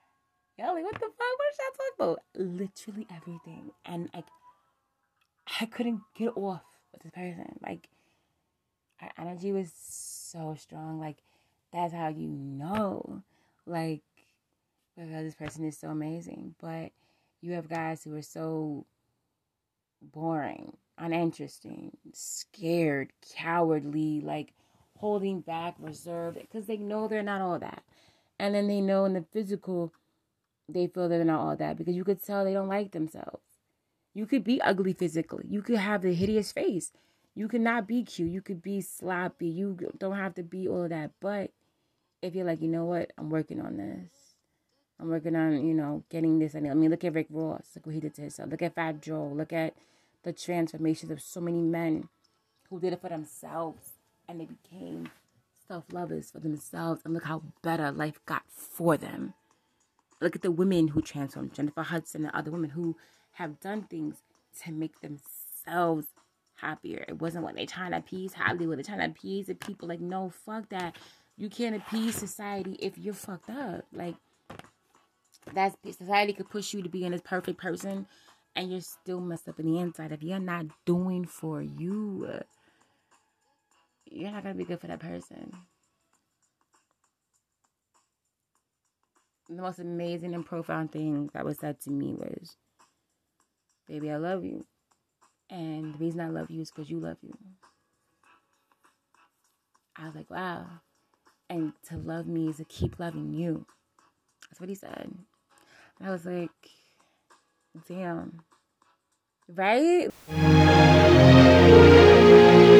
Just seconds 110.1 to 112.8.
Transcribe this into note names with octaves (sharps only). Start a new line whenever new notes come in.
F2 D#3 G#5
F5
F2 C3 F3 D#5
C5
F2 D3 F3 A#4
G#4
A#2 F3 G#4
G#4